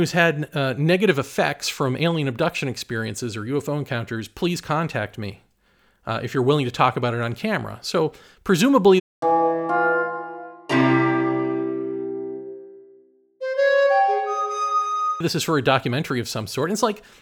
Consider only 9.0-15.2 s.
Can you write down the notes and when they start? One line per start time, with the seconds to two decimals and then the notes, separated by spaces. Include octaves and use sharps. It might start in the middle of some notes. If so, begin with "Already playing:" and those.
9.22 E3
9.69 F4
10.69 C3 G3 E4 G4 A#5
13.41 C5
13.56 C#5
13.90 G5
14.08 G#4
14.26 D#6
14.49 D#6
14.80 D#6